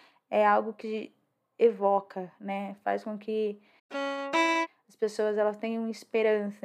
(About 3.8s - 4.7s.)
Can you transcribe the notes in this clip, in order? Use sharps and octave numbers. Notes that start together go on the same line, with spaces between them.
C#4
E4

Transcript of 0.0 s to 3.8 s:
é algo que evoca, né? Faz com que